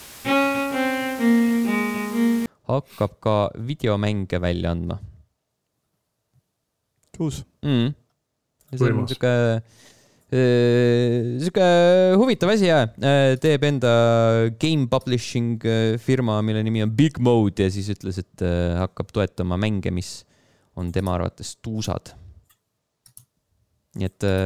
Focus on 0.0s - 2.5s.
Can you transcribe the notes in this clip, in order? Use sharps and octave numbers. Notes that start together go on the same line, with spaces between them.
C#4
C4
A#3
G#3
A#3